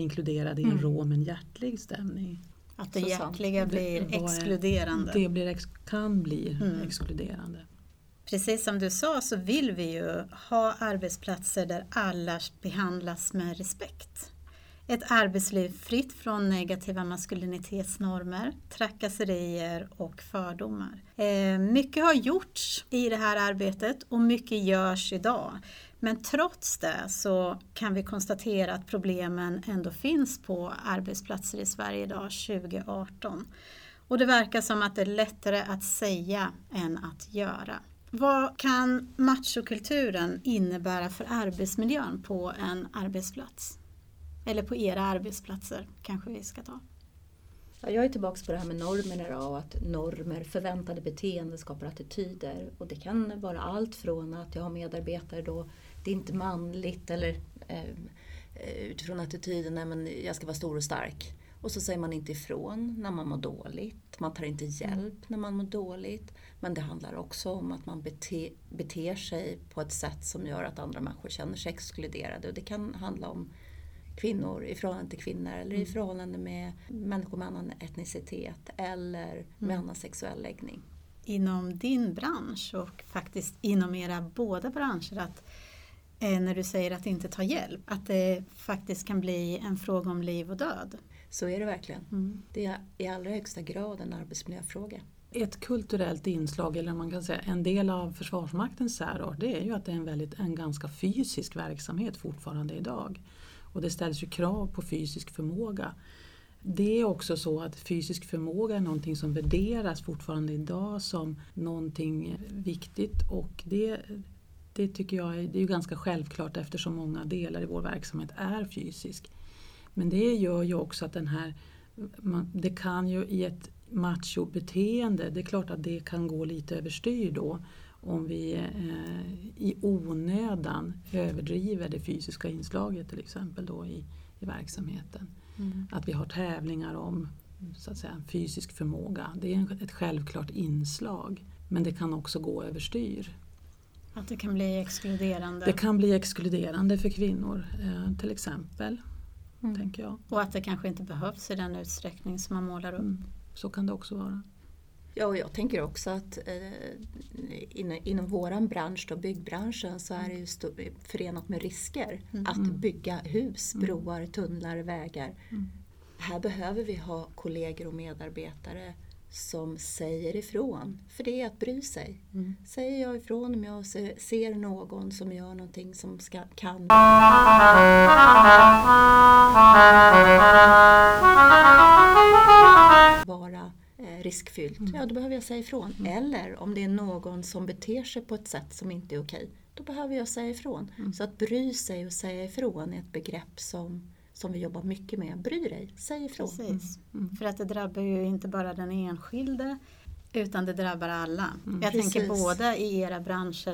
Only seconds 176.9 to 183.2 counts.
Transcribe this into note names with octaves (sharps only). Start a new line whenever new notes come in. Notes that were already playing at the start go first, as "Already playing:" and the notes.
Already playing: A3
A3
B3
A3
G#3
F#3
D#4
C#4
B3
A3
G#3
A3
B3
A3
G#3
G#3
F#3
F#3
G#3
G#3
G#3
F#4
C#4
D#4
C#4
E4
F#4
G#4
A4
G#4
F#4
E4
D#4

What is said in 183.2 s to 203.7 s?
vara eh, riskfyllt, mm. ja då behöver jag säga ifrån. Mm. Eller om det är någon som beter sig på ett sätt som inte är okej, då behöver jag säga ifrån. Mm. Så att bry sig och säga ifrån är ett begrepp som, som vi jobbar mycket med. Bry dig, säg ifrån. Precis. Mm. För att det drabbar ju inte bara den enskilde utan det drabbar alla. Mm, jag precis. tänker båda i era branscher